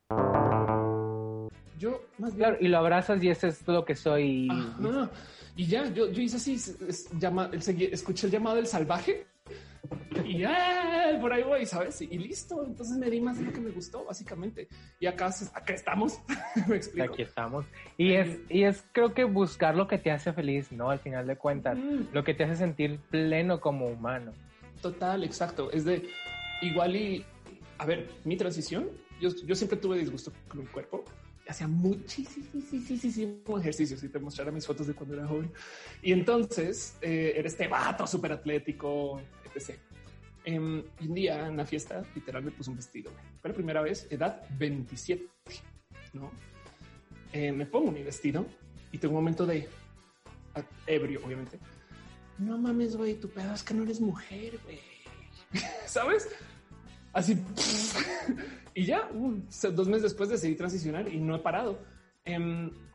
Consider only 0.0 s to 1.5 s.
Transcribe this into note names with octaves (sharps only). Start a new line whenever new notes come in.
A2
G2 C3
A2 D3
C3
A2
A2